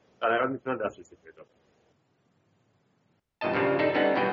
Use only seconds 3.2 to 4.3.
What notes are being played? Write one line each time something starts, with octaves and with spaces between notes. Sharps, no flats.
E2 G2 A#2 C#3 D#5 A5
G2 A#2 C#3 F3 G3
D4 D#4 A4 D5
D3 G3 B3 C#4 D#4 F#5
G2 B2 E3 F#4 G#4 G5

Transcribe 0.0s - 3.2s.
در حقیقت می‌تونن دسترسی پیدا کنن.